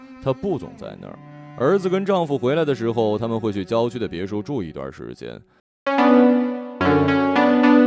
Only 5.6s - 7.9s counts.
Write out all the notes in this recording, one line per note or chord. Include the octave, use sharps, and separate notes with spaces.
C#4
B3 D4
F#2 D3 C#4
C#4
B3 D4
B3 D4